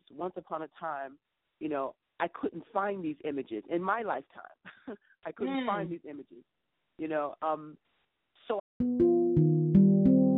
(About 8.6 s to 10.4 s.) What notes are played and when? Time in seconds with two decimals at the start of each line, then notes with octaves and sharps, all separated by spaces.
8.80 B3
9.00 F4
9.37 D#3
9.75 G3
10.06 C4